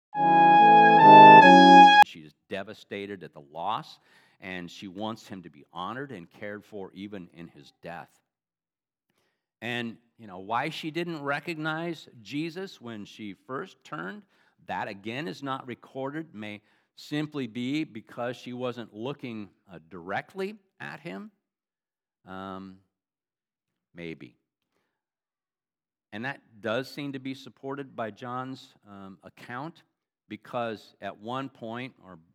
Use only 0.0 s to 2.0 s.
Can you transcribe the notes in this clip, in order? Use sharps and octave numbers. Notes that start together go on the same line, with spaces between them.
D#3 F#3 C#4 E4 G#5
E3 A3 C4
C3 D#3 G#3 D#4 A5
F#3 C#4 E4 G#5